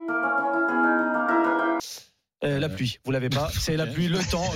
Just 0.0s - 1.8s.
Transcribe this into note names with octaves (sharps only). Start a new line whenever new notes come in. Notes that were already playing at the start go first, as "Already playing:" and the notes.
Already playing: E4
A#3 A#4
C#4
C#4
E4
B3 G#4
D#4
D#4
A#3
E4 A#4
A#3 B4
E4 G5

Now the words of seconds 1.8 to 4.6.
Euh, la pluie, vous l'avez pas. C'est la pluie, le temps.